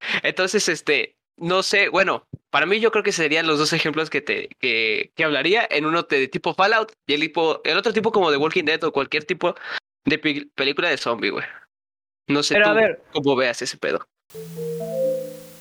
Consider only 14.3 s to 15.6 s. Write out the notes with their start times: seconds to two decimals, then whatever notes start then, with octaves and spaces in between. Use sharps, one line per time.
14.34 E3 A4
14.56 E3 A#4
14.80 A3 E5
14.92 C5
15.03 D4 B4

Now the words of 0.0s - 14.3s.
Entonces, este, no sé, bueno, para mí yo creo que serían los dos ejemplos que te que, que hablaría en uno de tipo Fallout y el tipo el otro tipo como de Walking Dead o cualquier tipo de película de zombie, güey. No sé tú cómo veas ese pedo.